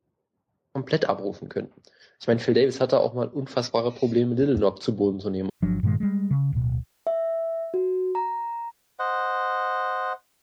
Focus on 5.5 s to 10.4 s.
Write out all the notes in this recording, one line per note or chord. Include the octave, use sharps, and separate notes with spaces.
G1 F3 F#3 D4
G2 A#2 D#3 G#3
G3 G#3
C#3
D1 B2
E5
F#4
A#5
C5 D#5 F#5